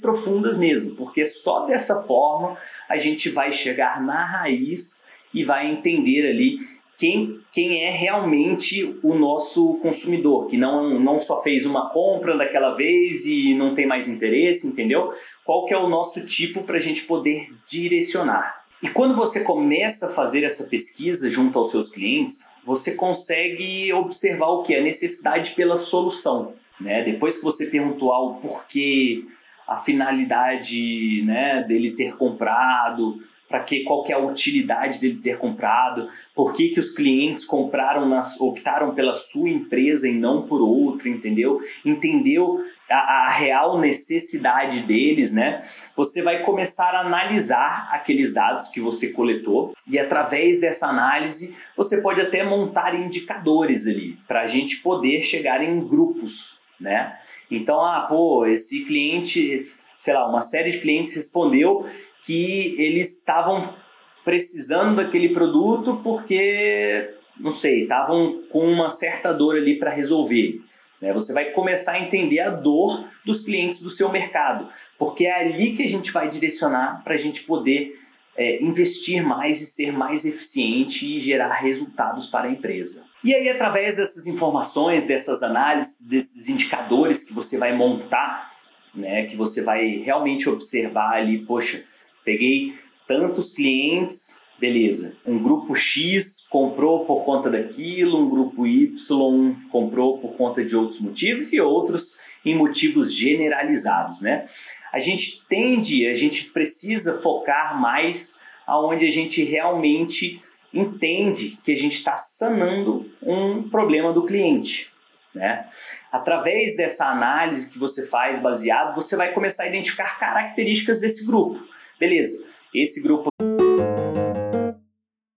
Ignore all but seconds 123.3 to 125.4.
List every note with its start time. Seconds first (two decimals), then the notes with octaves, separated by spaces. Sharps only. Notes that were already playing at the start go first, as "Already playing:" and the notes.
123.40 A3
123.59 F#4
123.77 G#2
123.97 D#3
124.15 G#2
124.34 G#2
124.53 A#3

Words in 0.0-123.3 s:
profundas mesmo, porque só dessa forma a gente vai chegar na raiz e vai entender ali quem, quem é realmente o nosso consumidor, que não, não só fez uma compra daquela vez e não tem mais interesse, entendeu? Qual que é o nosso tipo para a gente poder direcionar. E quando você começa a fazer essa pesquisa junto aos seus clientes, você consegue observar o que? A necessidade pela solução. Né? Depois que você perguntou ao porquê, a finalidade né, dele ter comprado, para que qual que é a utilidade dele ter comprado, por que, que os clientes compraram, nas, optaram pela sua empresa e não por outra, entendeu? Entendeu a, a, real necessidade deles, né? Você vai começar a analisar aqueles dados que você coletou e através dessa análise você pode até montar indicadores ali para a gente poder chegar em grupos né? Então, ah, pô, esse cliente, sei lá, uma série de clientes respondeu que eles estavam precisando daquele produto porque, não sei, estavam com uma certa dor ali para resolver. Né? Você vai começar a entender a dor dos clientes do seu mercado, porque é ali que a gente vai direcionar para a gente poder é, investir mais e ser mais eficiente e gerar resultados para a empresa. E aí, através dessas informações, dessas análises, desses indicadores que você vai montar, né, que você vai realmente observar ali, poxa, peguei tantos clientes, beleza. Um grupo X comprou por conta daquilo, um grupo Y comprou por conta de outros motivos e outros em motivos generalizados, né? A gente tende, a gente precisa focar mais aonde a gente realmente entende que a gente está sanando um problema do cliente. Né? Através dessa análise que você faz baseado, você vai começar a identificar características desse grupo. Beleza, esse grupo